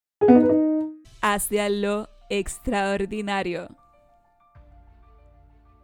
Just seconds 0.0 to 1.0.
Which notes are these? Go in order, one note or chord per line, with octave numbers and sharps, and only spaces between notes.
G#4
B3
D#4
B4
D#4